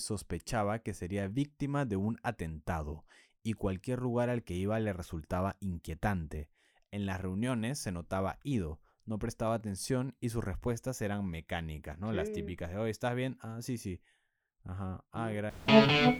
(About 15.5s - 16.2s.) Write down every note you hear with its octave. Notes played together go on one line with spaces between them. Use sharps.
C#3 A3
D3
B3